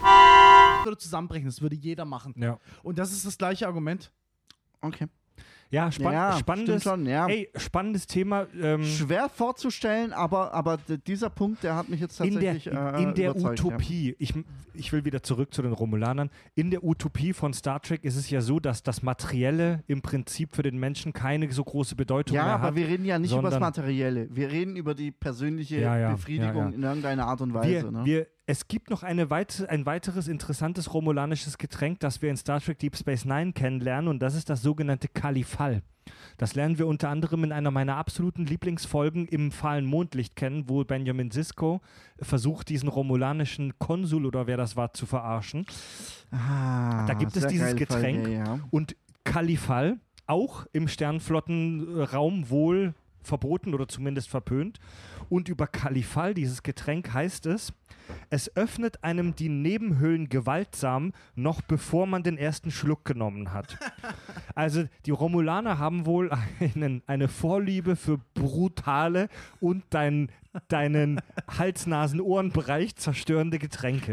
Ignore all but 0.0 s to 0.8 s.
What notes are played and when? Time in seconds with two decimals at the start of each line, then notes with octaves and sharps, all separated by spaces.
0.03 F4 G4 B5